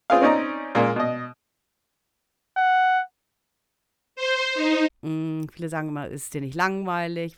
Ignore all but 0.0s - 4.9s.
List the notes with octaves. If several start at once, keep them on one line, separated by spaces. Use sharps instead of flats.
C4 F4 G#4 B4 F5
C4 C#4 D#4 D5 D#5 A#5
A#2 G#3 A#3
B2 D#5
F#5
C5
D#4